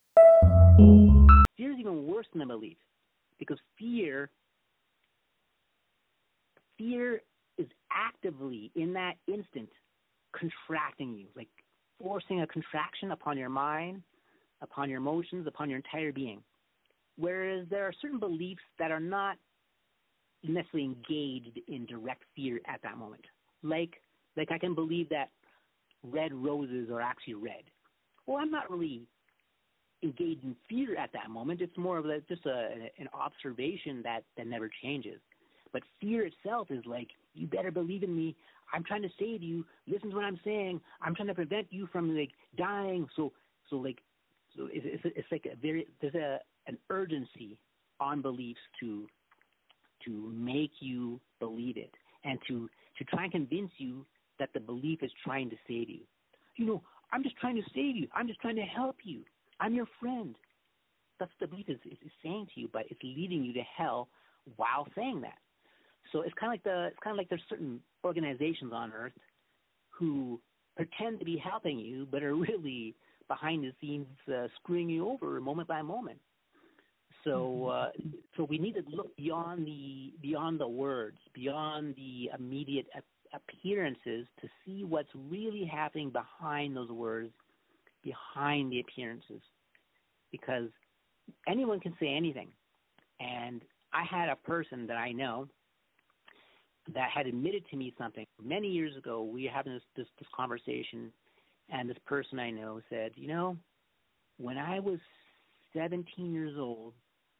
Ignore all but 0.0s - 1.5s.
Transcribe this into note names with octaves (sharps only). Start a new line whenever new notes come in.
E5
F2
G#3
C#2
E6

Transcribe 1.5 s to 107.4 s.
Fear is even worse than a belief because fear fear is actively in that instant contracting you, like forcing a contraction upon your mind, upon your emotions, upon your entire being. Whereas there are certain beliefs that are not necessarily engaged in direct fear at that moment. Like, like I can believe that red roses are actually red. Well, I'm not really engaged in fear at that moment. It's more of a, just a, an observation that, that never changes. But fear itself is like, you better believe in me. I'm trying to save you. Listen to what I'm saying. I'm trying to prevent you from like dying. So, so like, so it's, it's, it's like a very there's a an urgency on beliefs to to make you believe it and to to try and convince you that the belief is trying to save you. You know, I'm just trying to save you. I'm just trying to help you. I'm your friend. That's what the belief is, is, is saying to you, but it's leading you to hell while saying that. So it's kind of like the it's kind of like there's certain organizations on Earth who pretend to be helping you, but are really behind the scenes uh, screwing you over moment by moment. So uh, so we need to look beyond the beyond the words, beyond the immediate appearances to see what's really happening behind those words, behind the appearances, because anyone can say anything. And I had a person that I know that had admitted to me something many years ago. We were having this, this, this conversation, and this person I know said, you know, when I was 17 years old,